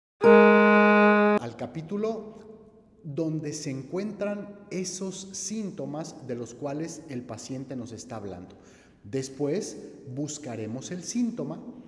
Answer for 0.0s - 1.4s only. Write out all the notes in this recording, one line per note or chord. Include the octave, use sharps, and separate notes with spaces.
G#3 A#4